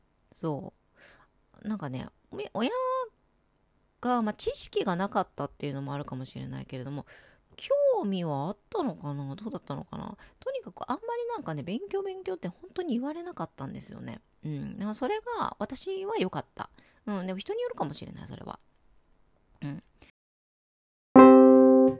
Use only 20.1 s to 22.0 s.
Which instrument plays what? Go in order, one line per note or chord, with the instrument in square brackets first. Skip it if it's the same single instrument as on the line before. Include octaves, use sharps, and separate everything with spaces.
[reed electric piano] C4 G4 C5